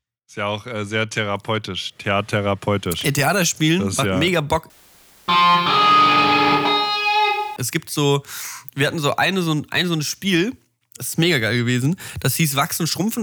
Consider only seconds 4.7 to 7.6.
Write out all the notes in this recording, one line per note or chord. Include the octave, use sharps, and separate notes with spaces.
F3
D3 G#4
G#4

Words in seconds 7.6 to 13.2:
Es gibt so, wir hatten so eine so ein, ein, so ein Spiel, das ist mega geil gewesen. Das hieß Wachsen, Schrumpfen.